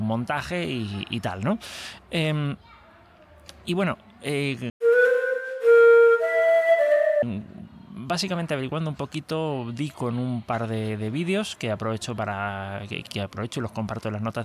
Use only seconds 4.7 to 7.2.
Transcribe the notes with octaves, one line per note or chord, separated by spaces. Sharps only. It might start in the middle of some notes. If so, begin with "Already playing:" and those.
A#4
B4
C5
A#4
E5
D5
D#5
D5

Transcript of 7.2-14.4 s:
básicamente averiguando un poquito, di con un par de, vídeos que aprovecho para que, aprovecho y los comparto en las notas